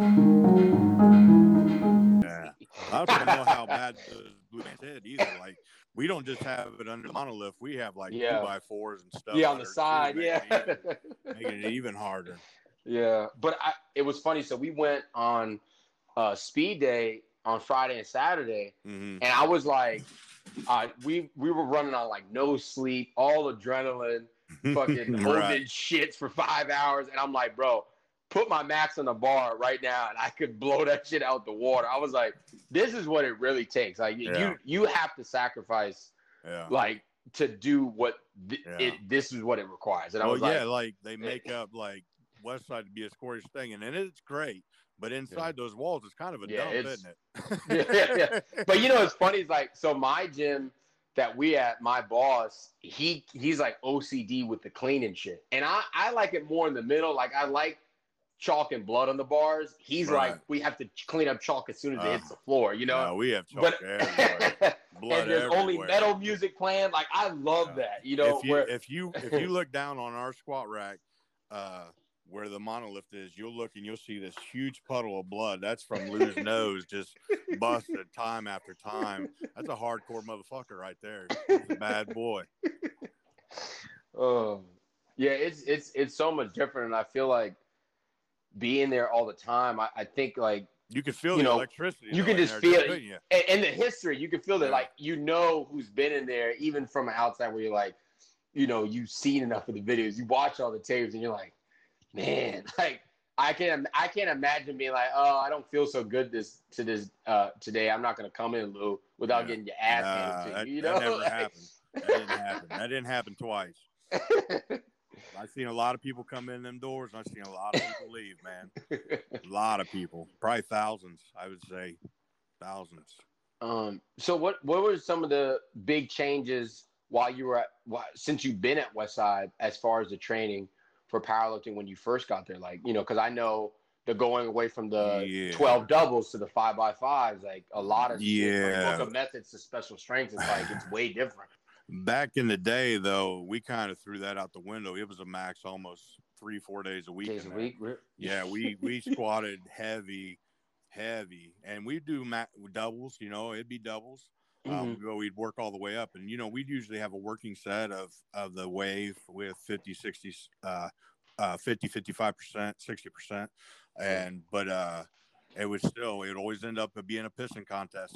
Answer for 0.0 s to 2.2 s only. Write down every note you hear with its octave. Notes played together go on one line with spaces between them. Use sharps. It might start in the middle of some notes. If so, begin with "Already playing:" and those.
Already playing: G#3
D#3
F#3
G#2
G#3
E3
D#4
G#3